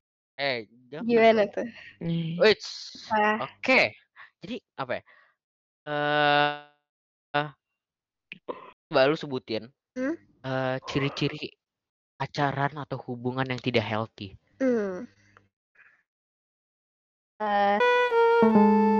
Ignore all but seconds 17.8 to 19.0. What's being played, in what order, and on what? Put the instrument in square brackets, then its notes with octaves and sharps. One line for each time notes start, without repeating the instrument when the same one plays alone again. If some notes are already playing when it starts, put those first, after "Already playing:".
Already playing: [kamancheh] B4
A#4
[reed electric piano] A3
[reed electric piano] G#3 [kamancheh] A4